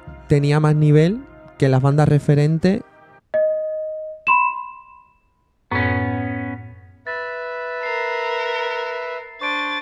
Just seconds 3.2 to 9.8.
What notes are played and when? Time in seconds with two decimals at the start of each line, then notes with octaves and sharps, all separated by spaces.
3.34 D#5
4.27 B5 C6 E7
5.71 F#2 A2 B3 C#4
7.07 B4 E5 A6
7.83 A#4 C7
9.41 D4 C5 C#6 A6 D7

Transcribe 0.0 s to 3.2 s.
tenía más nivel que las bandas referentes